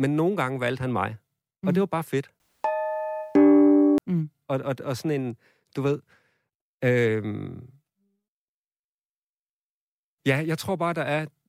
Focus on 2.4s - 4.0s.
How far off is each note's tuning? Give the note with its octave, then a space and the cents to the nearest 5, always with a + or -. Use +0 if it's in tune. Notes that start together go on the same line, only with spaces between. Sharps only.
D#5 +0 A5 -10
D4 +0 G4 +0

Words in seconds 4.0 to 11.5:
Mm. Og, og, og sådan en, du ved... Øh, ja, jeg tror bare, der er,